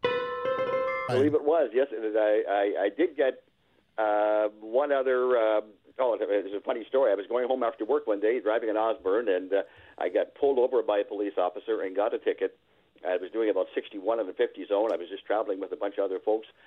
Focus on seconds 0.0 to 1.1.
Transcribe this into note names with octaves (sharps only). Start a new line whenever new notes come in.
B4 C6 E6 A6
C5 C6 E6 A6
C5
B4
C5
D6 A6 C7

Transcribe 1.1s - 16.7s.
I believe it was. Yes, I I, I did get uh, one other. Uh, oh, it's a funny story. I was going home after work one day, driving in Osborne, and uh, I got pulled over by a police officer and got a ticket. I was doing about 61 in the 50 zone. I was just traveling with a bunch of other folks,